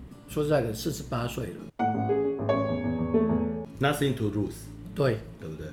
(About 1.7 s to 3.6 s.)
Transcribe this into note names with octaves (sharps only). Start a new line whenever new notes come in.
A2 F#5
A1
C#4 G#4
C#4
A1
A1 C#5
E2
E2
E2
A3
E2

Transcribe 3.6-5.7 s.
，Nothing to lose。对，对不对？